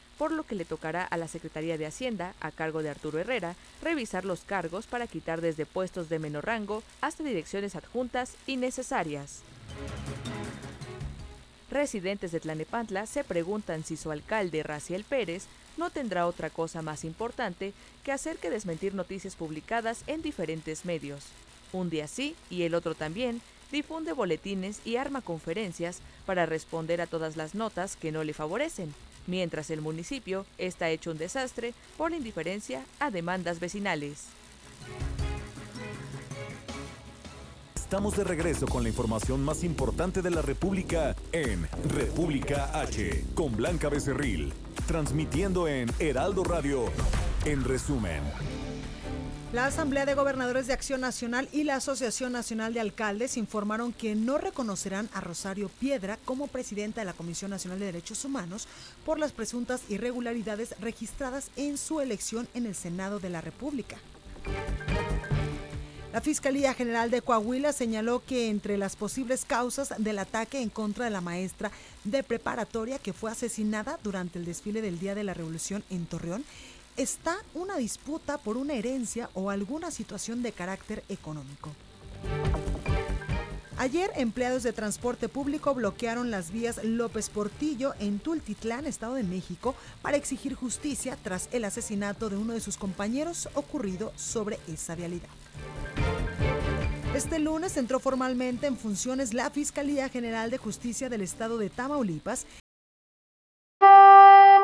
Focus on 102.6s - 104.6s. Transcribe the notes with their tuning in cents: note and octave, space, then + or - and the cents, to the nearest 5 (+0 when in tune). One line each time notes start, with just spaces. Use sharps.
G4 +10